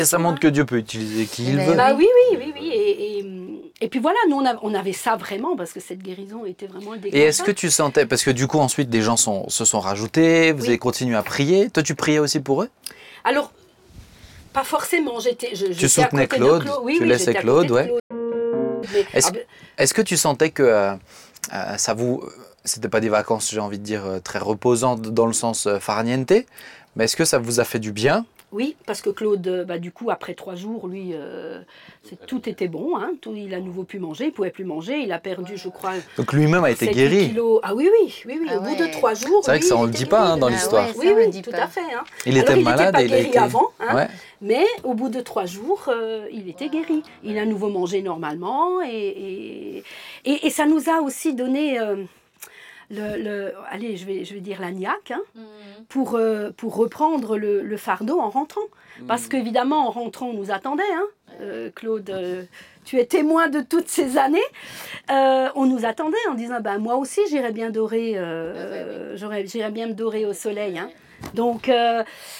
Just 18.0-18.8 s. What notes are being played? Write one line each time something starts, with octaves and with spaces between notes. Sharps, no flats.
A#3
A#3
C3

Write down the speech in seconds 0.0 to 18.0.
Et ça montre que Dieu peut utiliser qui il Mais veut. Bah oui, oui, oui, oui. Et, et, et puis voilà, nous on, a- on avait ça vraiment parce que cette guérison était vraiment un Et est-ce que tu sentais, parce que du coup ensuite des gens sont- se sont rajoutés, vous Oui. avez continué à prier, toi tu priais aussi pour eux? Alors, pas forcément. J'étais. je- à soutenais Claude, Oui, tu oui, laissais Claude, ouais.